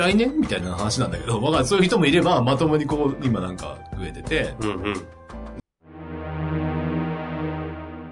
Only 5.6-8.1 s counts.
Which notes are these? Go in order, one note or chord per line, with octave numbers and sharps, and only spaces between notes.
E2 D#3